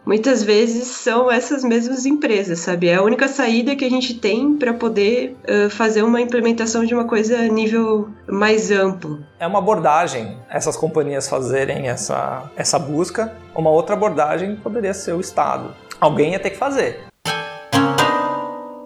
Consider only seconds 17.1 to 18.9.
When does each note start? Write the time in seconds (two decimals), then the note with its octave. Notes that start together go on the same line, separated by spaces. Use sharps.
17.25 A4 D5 G5 G#5
17.72 C#3 A#3 C4 C#4
17.98 B3 D4 D#4 C5 D5 A#5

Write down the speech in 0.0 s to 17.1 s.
Muitas vezes são essas mesmas empresas, sabe? É a única saída que a gente tem para poder uh, fazer uma implementação de uma coisa a nível mais amplo. É uma abordagem essas companhias fazerem essa, essa busca. Uma outra abordagem poderia ser o Estado. Alguém ia ter que fazer.